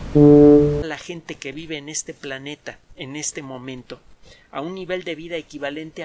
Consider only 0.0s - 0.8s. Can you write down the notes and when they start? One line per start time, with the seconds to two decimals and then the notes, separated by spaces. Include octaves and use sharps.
0.15 D3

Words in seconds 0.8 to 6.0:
la gente que vive en este planeta en este momento a un nivel de vida equivalente